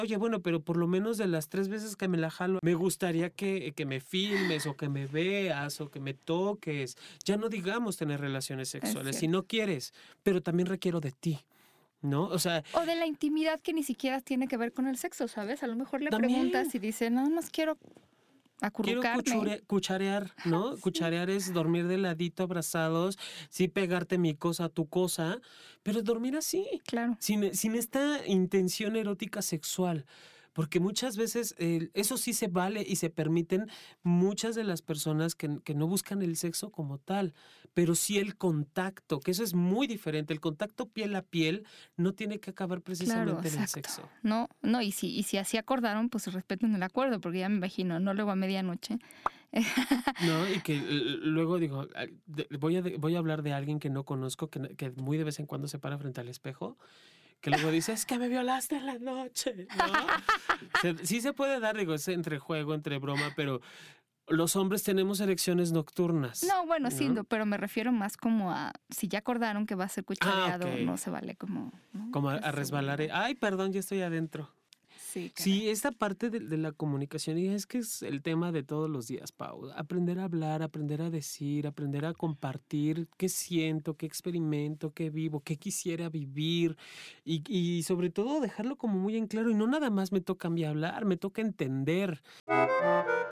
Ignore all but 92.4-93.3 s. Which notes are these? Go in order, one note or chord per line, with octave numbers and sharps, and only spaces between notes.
C3 E4 G#4 E5 F#5
C5
F3 D5
A#4 B4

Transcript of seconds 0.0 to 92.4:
oye, bueno, pero por lo menos de las tres veces que me la jalo, me gustaría que, que me filmes o que me veas o que me toques. Ya no digamos tener relaciones sexuales si no quieres, pero también requiero de ti. ¿no? O sea. O de la intimidad que ni siquiera tiene que ver con el sexo, ¿sabes? A lo mejor le preguntas y dice, no, no quiero Quiero cucharear, ¿no? Cucharear es dormir de ladito, abrazados, sí pegarte mi cosa a tu cosa, pero dormir así. Claro. Sin, sin esta intención erótica sexual porque muchas veces eso sí se vale y se permiten muchas de las personas que, no buscan el sexo como tal, pero sí el contacto, que eso es muy diferente. El contacto piel a piel no tiene que acabar precisamente en el sexo. No, no, y si, y si así acordaron, pues respeten el acuerdo, porque ya me imagino, no luego a medianoche. no, y que luego digo, voy a, voy a hablar de alguien que no conozco, que, que muy de vez en cuando se para frente al espejo que luego dices, que me violaste en la noche, ¿no? sí se puede dar, digo, es entre juego, entre broma, pero los hombres tenemos erecciones nocturnas. No, bueno, sí, pero me refiero más como a si ya acordaron que va a ser cuchareado, ah, no se vale como. Como a, a resbalar. Ay, perdón, ya estoy adentro. Sí, esta parte de, la comunicación, y es que es el tema de todos los días, Pau. Aprender a hablar, aprender a decir, aprender a compartir qué siento, qué experimento, qué vivo, qué quisiera vivir. Y, sobre todo dejarlo como muy en claro. Y no nada más me toca a mí hablar, me toca entender,